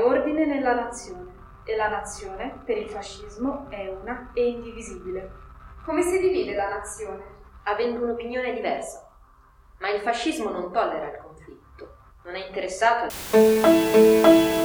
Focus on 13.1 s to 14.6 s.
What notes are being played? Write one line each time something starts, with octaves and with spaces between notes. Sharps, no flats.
A3
E4
A3
E4